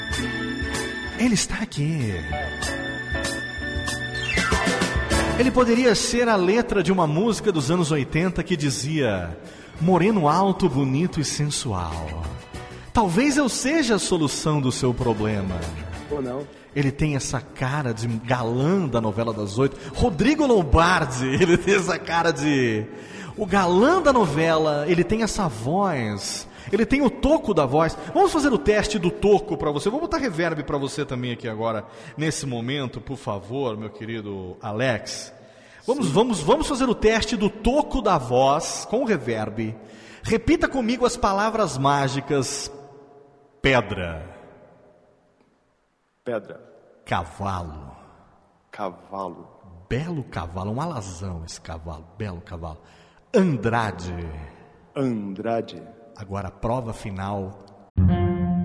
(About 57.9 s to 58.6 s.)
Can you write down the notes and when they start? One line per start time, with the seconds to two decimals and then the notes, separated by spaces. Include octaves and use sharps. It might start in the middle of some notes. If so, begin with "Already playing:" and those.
57.97 F#2
58.03 D3
58.09 F3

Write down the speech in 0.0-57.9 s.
Ele está aqui. Ele poderia ser a letra de uma música dos anos 80 que dizia: Moreno alto, bonito e sensual. Talvez eu seja a solução do seu problema. Ou não? Ele tem essa cara de galã da novela das oito. Rodrigo Lombardi, ele tem essa cara de. O galã da novela, ele tem essa voz. Ele tem o toco da voz. Vamos fazer o teste do toco pra você. Vou botar reverb pra você também aqui agora, nesse momento, por favor, meu querido Alex. Vamos, vamos, vamos fazer o teste do toco da voz com reverb. Repita comigo as palavras mágicas: pedra, Pedra. cavalo. Cavalo. Belo cavalo, um alazão esse cavalo, belo cavalo. Andrade. Andrade. Agora a prova final